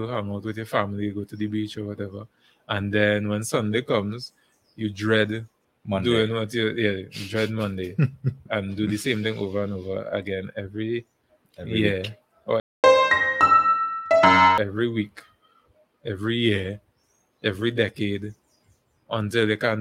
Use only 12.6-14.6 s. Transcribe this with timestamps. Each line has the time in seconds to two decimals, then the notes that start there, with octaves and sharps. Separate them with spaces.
12.84 C5
13.11 A#6
13.41 E6
14.11 E5
14.23 F#2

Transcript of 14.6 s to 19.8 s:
every week, every year, every decade until they can't